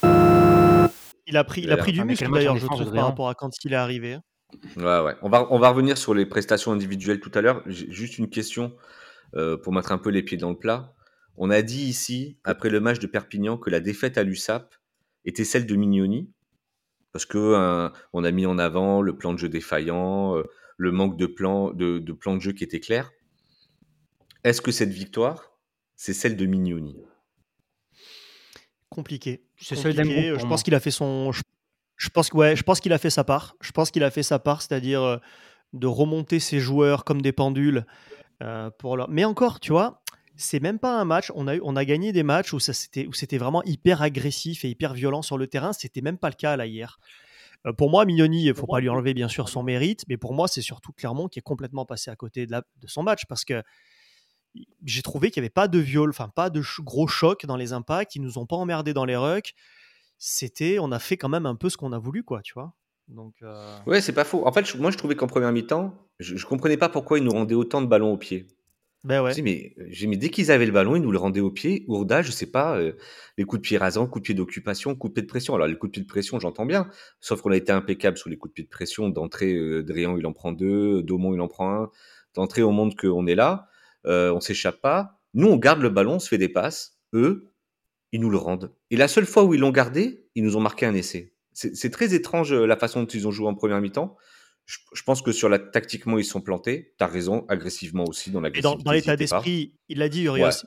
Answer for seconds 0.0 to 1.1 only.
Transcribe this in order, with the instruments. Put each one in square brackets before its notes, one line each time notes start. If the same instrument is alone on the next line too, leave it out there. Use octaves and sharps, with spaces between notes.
[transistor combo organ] D#2 G#2 F3 F4 E6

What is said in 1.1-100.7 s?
Il a pris, il il a pris du Ah, muscle d'ailleurs, je trouve, par rapport à quand il est arrivé. hein. Ouais, ouais. On va, on va revenir sur les prestations individuelles tout à l'heure. Juste une question euh, pour mettre un peu les pieds dans le plat. On a dit ici, après le match de Perpignan, que la défaite à l'USAP était celle de Mignoni, parce que euh, on a mis en avant le plan de jeu défaillant, euh, le manque de plan de, de plan de jeu qui était clair. Est-ce que cette victoire, c'est celle de Mignoni Compliqué. C'est celle d'un Je pense qu'il a fait son. Je, pense que ouais, je pense qu'il a fait sa part. Je pense qu'il a fait sa part, c'est-à-dire euh, de remonter ses joueurs comme des pendules. euh, pour leur... Mais encore, tu vois, c'est même pas un match. On a, eu- on a gagné des matchs où ça c'était où c'était vraiment hyper agressif et hyper violent sur le terrain. C'était même pas le cas là hier. Euh, pour moi, Mignoni, il faut pas lui enlever bien sûr son mérite, mais pour moi, c'est surtout Clermont qui est complètement passé à côté de, la- de son match parce que j'ai trouvé qu'il n'y avait pas de viol, enfin pas de ch- gros choc dans les impacts. Ils nous ont pas emmerdés dans les rucks. C'était, on a fait quand même un peu ce qu'on a voulu, quoi, tu vois. Donc, euh, Ouais, c'est pas faux. En fait, je- moi, je trouvais qu'en première mi-temps, je, je comprenais pas pourquoi ils nous rendaient autant de ballons au pied. ben ouais. Mais, j'ai mis dès qu'ils avaient le ballon, ils nous le rendaient au pied. Ourda, je sais pas, euh, les coups de pied rasants, coups de pied d'occupation, coups de pied de pression. Alors, les coups de pied de pression, j'entends bien. Sauf qu'on a été impeccable sur les coups de pied de pression. D'entrée, euh, il en prend deux. Daumont, il en prend un. D'entrée, on montre qu'on est là. Euh, on s'échappe pas. Nous, on garde le ballon, on se fait des passes. Eux, ils nous le rendent. Et la seule fois où ils l'ont gardé, ils nous ont marqué un essai. C'est très étrange euh, la façon dont ils ont joué en première mi-temps. je, pense que sur la tactiquement, ils sont plantés. Tu as raison, agressivement aussi dans la dans, dans l'état d'esprit, il l'a dit, Urios.